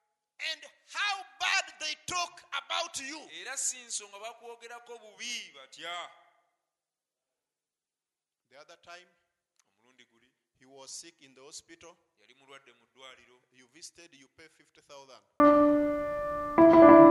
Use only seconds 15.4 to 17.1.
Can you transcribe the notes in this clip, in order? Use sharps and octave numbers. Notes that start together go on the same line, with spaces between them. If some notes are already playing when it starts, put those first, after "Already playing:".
Already playing: D4
E4
E4
D4
E4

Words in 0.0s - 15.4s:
and how bad they talk about you. era si nsonga bakwogerako bubi batya The other time, omulundi guli he was sick in the hospital. yali mulwadde mu ddwaliro You visited, you pay 50,000.